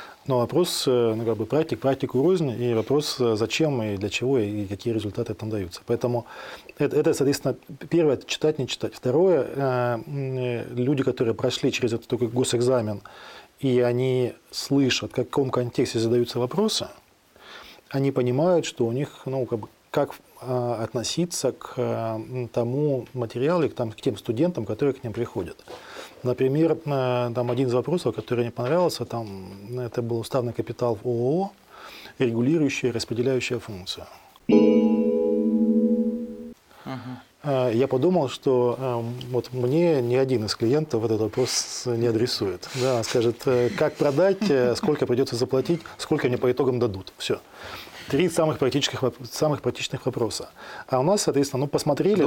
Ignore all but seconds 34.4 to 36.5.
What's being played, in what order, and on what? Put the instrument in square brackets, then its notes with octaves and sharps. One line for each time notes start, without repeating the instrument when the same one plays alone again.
[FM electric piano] A3 A#3 D#4 G#4 B4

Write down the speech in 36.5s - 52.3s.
Uh-huh. Я подумал, что э, вот мне ни один из клиентов этот вопрос не адресует. Да, скажет, как продать, сколько придется заплатить, сколько мне по итогам дадут. Все. Три самых практических, самых практичных вопроса. А у нас, соответственно, ну, посмотрели...